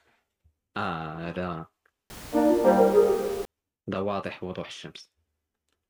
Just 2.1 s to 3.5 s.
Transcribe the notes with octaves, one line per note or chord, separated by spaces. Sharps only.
A#3 D4 D#4
F4
G3 A#3 C5
A#4
G#4
G4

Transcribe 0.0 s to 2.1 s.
آه هذا